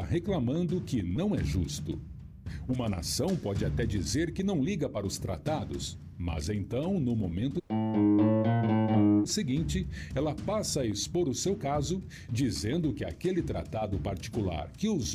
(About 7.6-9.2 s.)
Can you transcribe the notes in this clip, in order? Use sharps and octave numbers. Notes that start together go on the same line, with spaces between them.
A2
G#2
A2
A#2
A#2
A2
A2
G#2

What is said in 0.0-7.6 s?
reclamando que não é justo. Uma nação pode até dizer que não liga para os tratados, mas então, no momento